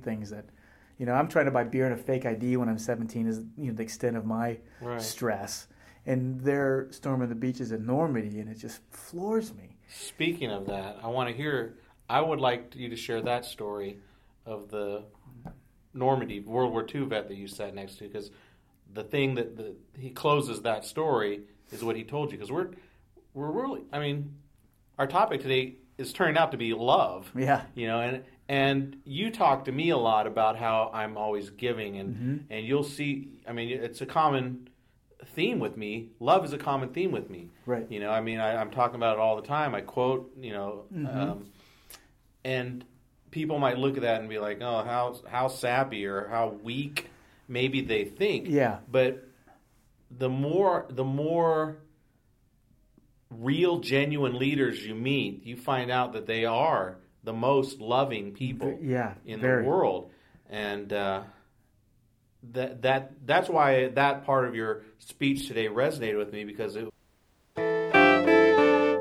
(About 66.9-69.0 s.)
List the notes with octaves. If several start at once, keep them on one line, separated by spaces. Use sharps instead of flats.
E3 A4
G2 F3 G4 C#5 E5
E4 A4
C4 D4